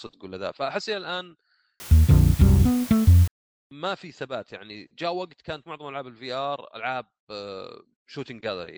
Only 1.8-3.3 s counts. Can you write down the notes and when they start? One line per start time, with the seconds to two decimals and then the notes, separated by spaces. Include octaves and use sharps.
1.91 D#2
2.09 A#1 F2 D3 F3
2.39 D#1 C2 F#2 G3
2.65 B3
2.91 A3
3.07 F2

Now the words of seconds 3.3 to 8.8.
ما في ثبات يعني. جاء وقت كانت معظم ألعاب ال VR ألعاب shooting gallery